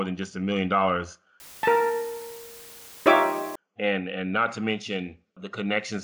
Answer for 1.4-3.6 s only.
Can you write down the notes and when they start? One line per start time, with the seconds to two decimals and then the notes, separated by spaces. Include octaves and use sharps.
1.63 A#4 A5
3.06 D#4 F4 G4 C#5 E5 D6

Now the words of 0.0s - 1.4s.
than just a million dollars,